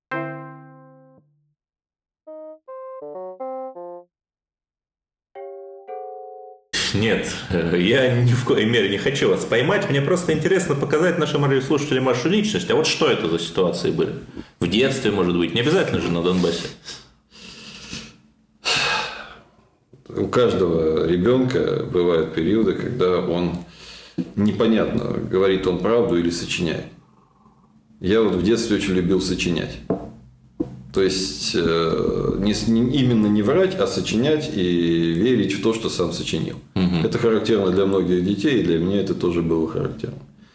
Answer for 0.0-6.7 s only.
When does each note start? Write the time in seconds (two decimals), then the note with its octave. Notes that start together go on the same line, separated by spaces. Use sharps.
0.11 D3 C4 E4 C5 E5
2.27 D#4
2.68 C5
3.02 D3
3.15 F#3
3.40 C4
3.76 F3
5.35 G4 C#5 F5 G5
5.88 G#4 A4 C5 F#5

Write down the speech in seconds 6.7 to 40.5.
Нет, я ни в коей мере не хочу вас поймать. Мне просто интересно показать нашим радиослушателям вашу личность. А вот что это за ситуации были? В детстве, может быть, не обязательно же на Донбассе. У каждого ребенка бывают периоды, когда он непонятно, говорит он правду или сочиняет. Я вот в детстве очень любил сочинять. Есть э, не, не, именно не врать, а сочинять и верить в то, что сам сочинил. Угу. Это характерно для многих детей, и для меня это тоже было характерно.